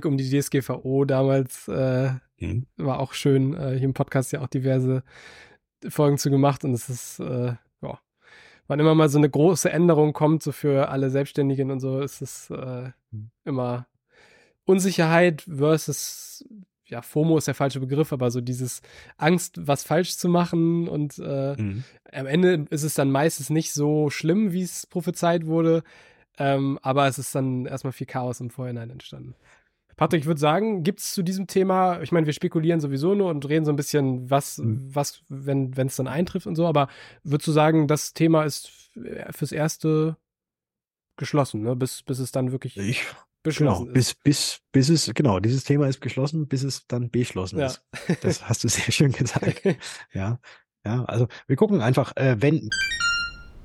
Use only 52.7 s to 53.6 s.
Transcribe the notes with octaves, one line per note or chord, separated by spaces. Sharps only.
G6
D7
A#6
F6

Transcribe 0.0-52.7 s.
um die DSGVO damals äh, mhm. war auch schön. Äh, hier im Podcast ja auch diverse Folgen zu gemacht und es ist äh, wann immer mal so eine große Änderung kommt, so für alle Selbstständigen und so, ist es äh, mhm. immer Unsicherheit versus ja, FOMO ist der falsche Begriff, aber so dieses Angst, was falsch zu machen und äh, mhm. am Ende ist es dann meistens nicht so schlimm, wie es prophezeit wurde, ähm, aber es ist dann erstmal viel Chaos im Vorhinein entstanden. Patrick, ich würde sagen, gibt es zu diesem Thema, ich meine, wir spekulieren sowieso nur und reden so ein bisschen, was, mhm. was, wenn es dann eintrifft und so, aber würdest du sagen, das Thema ist fürs Erste geschlossen, ne? bis, bis es dann wirklich ich, beschlossen genau, ist. Bis, bis, bis es, genau, dieses Thema ist geschlossen, bis es dann beschlossen ja. ist. Das hast du sehr schön gesagt. ja. Ja, also wir gucken einfach, äh, wenn,